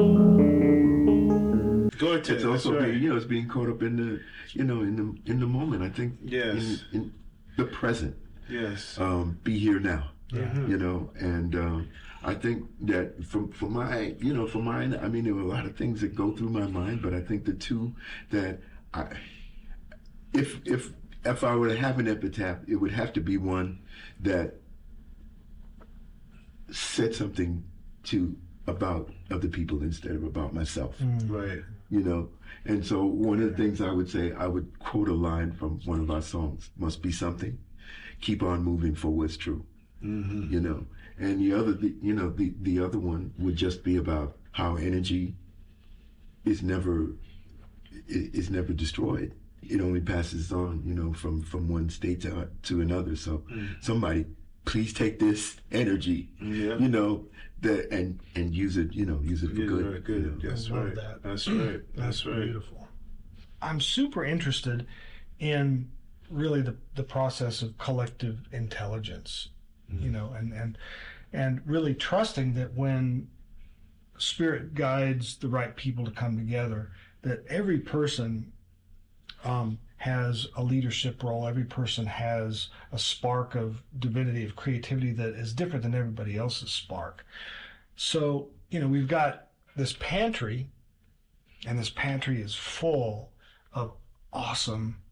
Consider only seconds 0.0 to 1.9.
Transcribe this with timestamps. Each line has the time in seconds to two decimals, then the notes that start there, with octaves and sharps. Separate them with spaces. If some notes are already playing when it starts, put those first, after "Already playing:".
Already playing: F2 G#3
0.16 F2
0.38 D3
0.61 D3
0.84 D2
1.07 G#3
1.30 G#4
1.53 A2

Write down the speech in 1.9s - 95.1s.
Vortex, It's also right. being you know it's being caught up in the you know in the in the moment. I think Yes. in, in the present. yes, Um, be here now. Mm-hmm. You know, and um, I think that for for my you know for mine, I mean there were a lot of things that go through my mind, but I think the two that I if if if I were to have an epitaph, it would have to be one that said something to about other people instead of about myself. Mm. right, You know, and so one of the things I would say, I would quote a line from one of our songs: "Must be something. Keep on moving for what's true." Mm-hmm. You know, and the other, the, you know, the the other one would just be about how energy is never is never destroyed. It only passes on, you know, from from one state to to another. So mm. somebody, please take this energy, Yeah. you know, that and and use it, you know, use it for yeah, good. right, good. you know. That's I love right. that. That's right. That's right. Beautiful. I'm super interested in really the, the process of collective intelligence, you know, and, and and really trusting that when spirit guides the right people to come together, that every person um, has a leadership role. Every person has a spark of divinity, of creativity that is different than everybody else's spark. So, you know, we've got this pantry, and this pantry is full of awesome,